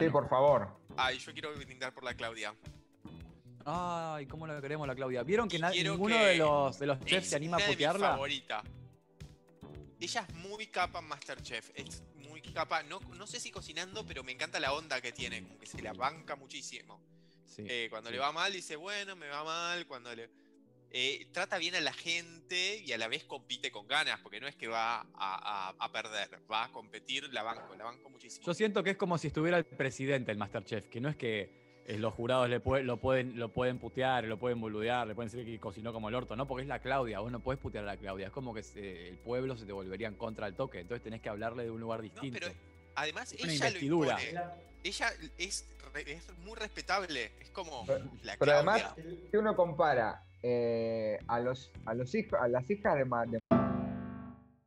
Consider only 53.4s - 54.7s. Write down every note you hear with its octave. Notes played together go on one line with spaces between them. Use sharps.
D2 G2 B2 E5 D6 E6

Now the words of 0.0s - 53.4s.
Sí, por favor. Ay, yo quiero brindar por la Claudia. Ay, cómo la queremos la Claudia. ¿Vieron que ninguno que de los, de los Es chefs se anima a putearla? favorita. Ella es muy capa en Masterchef. Es muy capa. No, no sé si cocinando, pero me encanta la onda que tiene. Como que se la banca muchísimo. Sí, Eh, cuando sí. le va mal, dice, bueno, me va mal. Cuando le. Eh, trata bien a la gente y a la vez compite con ganas, porque no es que va a, a- a perder, va a competir, la banco, la banco muchísimo. Yo siento que es como si estuviera el presidente del Masterchef, que no es que eh, los jurados le pue- lo, pueden, lo pueden putear, lo pueden boludear, le pueden decir que cocinó como el orto, no, porque es la Claudia, vos no podés putear a la Claudia, es como que se- el pueblo se te volvería en contra del toque, entonces tenés que hablarle de un lugar distinto. pero Además, Es una ella lo impone. Ella es, es muy respetable. Es como la Pero Claudia. además, si uno compara eh, a, los, a, los hijos, a las hijas de, Ma- de